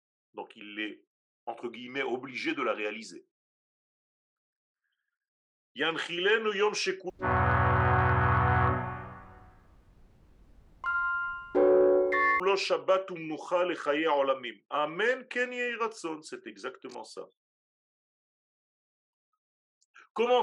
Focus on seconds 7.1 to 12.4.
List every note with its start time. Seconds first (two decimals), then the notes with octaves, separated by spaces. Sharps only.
7.21 E2 G2 B2 F#3
10.84 C6 F6
11.55 D4 F#4 A4 B4 C#5 G5
12.12 C#6 A6 A#6 C7